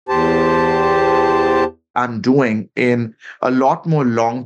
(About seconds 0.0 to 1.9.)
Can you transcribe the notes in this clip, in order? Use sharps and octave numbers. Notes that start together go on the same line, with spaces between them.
E2 G4 C5 A5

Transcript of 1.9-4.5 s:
I'm doing in a lot more long